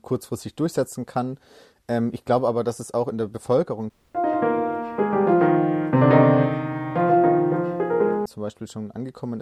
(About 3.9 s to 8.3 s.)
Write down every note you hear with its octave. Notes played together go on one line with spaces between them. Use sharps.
F4 F5
D#4 D#5
F4 F5
A#3 A#4
G#3 G#4
G3 G4
F3 F4
D#3 D#4
C3 C4
D3 D4
D#3 D#4
F3 F4
F3 F4
D#3 D#4
F3 F4
G#4
A#4
G#3 G#4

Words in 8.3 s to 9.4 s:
zum Beispiel schon angekommen